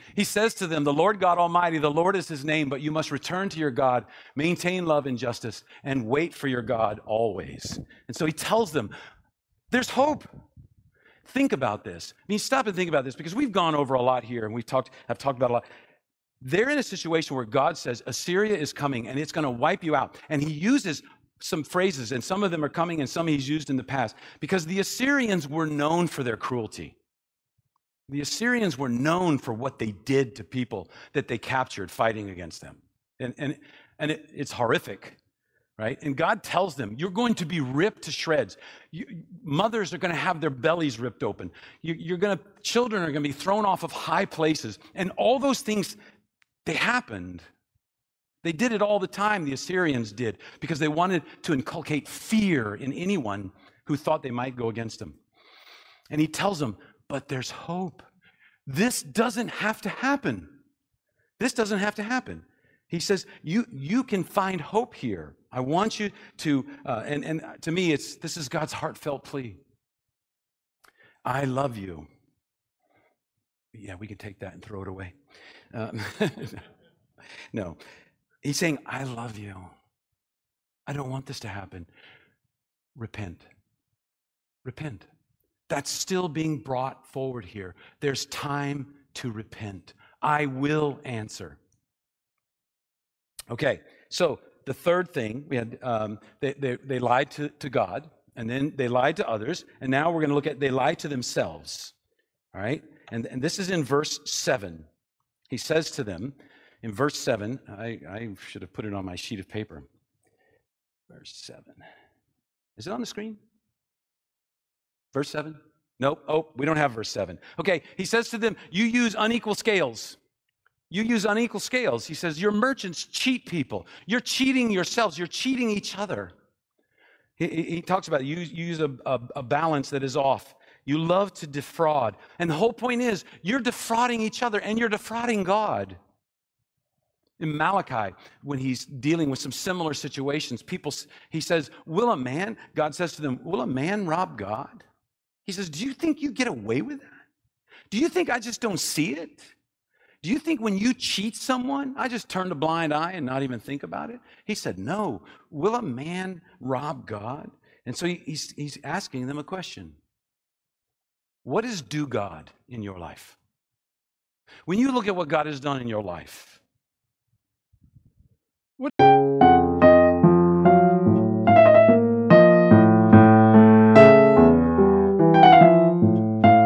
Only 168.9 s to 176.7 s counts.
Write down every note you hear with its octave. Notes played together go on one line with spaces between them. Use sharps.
C#3 G5
F2 F#5
F2 D#5
F3
F#3 F5
A2
A2 F5
E5
D#5
E5
A#3
F3 D#5
A2
A2
A3
C#3 E5
E2
G3
E3
G5
F#5
F5
F3 E5
A2
A2 F5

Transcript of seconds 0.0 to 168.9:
He says to them, The Lord God Almighty, the Lord is his name, but you must return to your God, maintain love and justice, and wait for your God always. And so he tells them, There's hope. Think about this. I mean, stop and think about this because we've gone over a lot here and we've talked, I've talked about a lot. They're in a situation where God says, Assyria is coming and it's going to wipe you out. And he uses some phrases, and some of them are coming and some he's used in the past because the Assyrians were known for their cruelty. The Assyrians were known for what they did to people that they captured fighting against them. And, and, and it, it's horrific right? And God tells them, you're going to be ripped to shreds. You, mothers are going to have their bellies ripped open. You, you're going to, children are going to be thrown off of high places. And all those things, they happened. They did it all the time, the Assyrians did, because they wanted to inculcate fear in anyone who thought they might go against them. And he tells them, but there's hope. This doesn't have to happen. This doesn't have to happen. He says, you, you can find hope here. I want you to, uh, and, and to me, it's, this is God's heartfelt plea. I love you. Yeah, we can take that and throw it away. Um, no, he's saying, I love you. I don't want this to happen. Repent. Repent. That's still being brought forward here. There's time to repent. I will answer. Okay, so the third thing we had, um, they, they, they lied to, to God, and then they lied to others, and now we're going to look at they lied to themselves. All right, and, and this is in verse 7. He says to them in verse 7, I, I should have put it on my sheet of paper. Verse 7. Is it on the screen? Verse 7? Nope. Oh, we don't have verse 7. Okay, he says to them, You use unequal scales. You use unequal scales. He says, Your merchants cheat people. You're cheating yourselves. You're cheating each other. He, he talks about you, you use a, a, a balance that is off. You love to defraud. And the whole point is, you're defrauding each other and you're defrauding God. In Malachi, when he's dealing with some similar situations, people, he says, Will a man, God says to them, Will a man rob God? He says, Do you think you get away with that? Do you think I just don't see it? Do you think when you cheat someone, I just turn a blind eye and not even think about it? He said, No. Will a man rob God? And so he's, he's asking them a question What is due God in your life? When you look at what God has done in your life, what